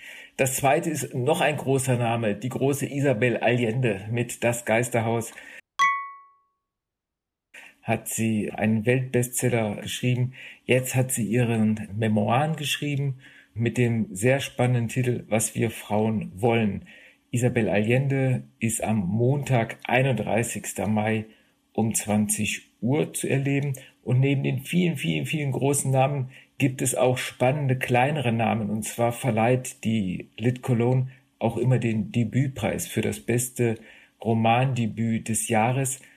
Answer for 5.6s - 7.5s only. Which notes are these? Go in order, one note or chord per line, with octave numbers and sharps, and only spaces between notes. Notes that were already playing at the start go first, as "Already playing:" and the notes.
C#6 B6 C#7